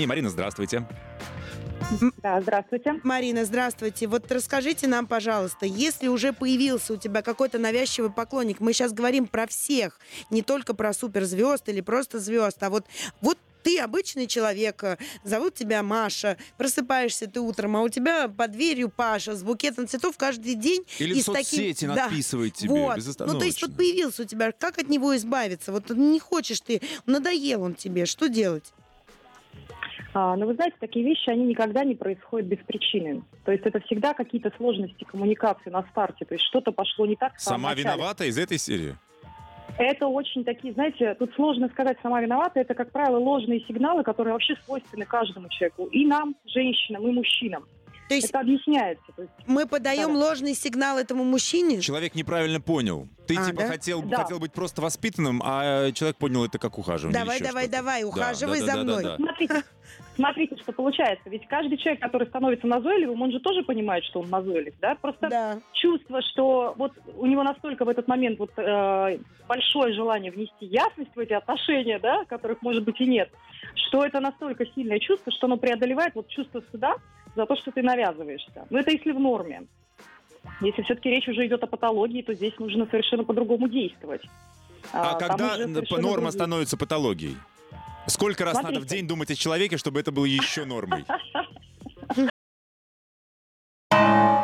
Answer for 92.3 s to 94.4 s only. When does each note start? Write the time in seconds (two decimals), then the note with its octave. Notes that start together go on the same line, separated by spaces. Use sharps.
93.91 A2 G#3 A5
94.03 C#4 D4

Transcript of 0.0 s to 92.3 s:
Марина, здравствуйте. Да, здравствуйте. Марина, здравствуйте. Вот расскажите нам, пожалуйста, если уже появился у тебя какой-то навязчивый поклонник, мы сейчас говорим про всех, не только про суперзвезд или просто звезд, а вот, вот ты обычный человек, э, зовут тебя Маша, просыпаешься ты утром, а у тебя под дверью Паша с букетом цветов каждый день. Или и в с таким- соцсети Да. надписывает тебе Вот. Ну, то есть вот появился у тебя, как от него избавиться? Вот не хочешь ты, надоел он тебе, что делать? А, но вы знаете, такие вещи, они никогда не происходят без причины. То есть это всегда какие-то сложности коммуникации на старте. То есть что-то пошло не так Сама виновата из этой серии? Это очень такие, знаете, тут сложно сказать сама виновата. Это, как правило, ложные сигналы, которые вообще свойственны каждому человеку. И нам, женщинам, и мужчинам. То есть это объясняется. То есть, мы подаем Да. ложный сигнал этому мужчине? Человек неправильно понял. Ты А, типа да? хотел, Да. хотел быть просто воспитанным, а человек понял это как ухаживание. Давай, давай, что-то. давай, Да, ухаживай да, за да, да, мной. да, да. Смотрите, смотрите, что получается. Ведь каждый человек, который становится назойливым, он же тоже понимает, что он назойлив, да? Просто Да. чувство, что вот у него настолько в этот момент вот э, большое желание внести ясность в эти отношения, да, которых может быть и нет, что это настолько сильное чувство, что оно преодолевает вот чувство стыда за то, что ты навязываешься. Но это если в норме. Если все-таки речь уже идет о патологии, то здесь нужно совершенно по-другому действовать. А там когда норма другие- становится патологией? Сколько раз надо в Смотрите. день думать о человеке, чтобы это было еще нормой?